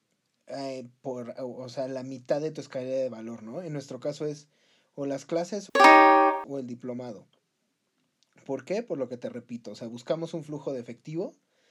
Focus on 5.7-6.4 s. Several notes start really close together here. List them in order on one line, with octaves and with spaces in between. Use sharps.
C#5 G4 D#4